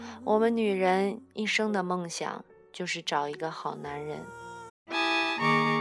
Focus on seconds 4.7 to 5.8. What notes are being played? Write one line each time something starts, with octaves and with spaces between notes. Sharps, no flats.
E4 G4 G#5 A5 D#6
D#3 A#3 G#4 A#5 C#6 D6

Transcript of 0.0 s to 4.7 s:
我们女人一生的梦想就是找一个好男人，